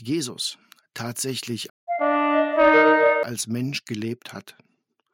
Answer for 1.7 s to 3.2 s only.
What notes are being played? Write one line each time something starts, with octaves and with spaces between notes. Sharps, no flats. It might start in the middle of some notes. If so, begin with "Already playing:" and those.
F5
D4 D#5
D#5
D#4 D5
A#4
D5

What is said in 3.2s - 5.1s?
als Mensch gelebt hat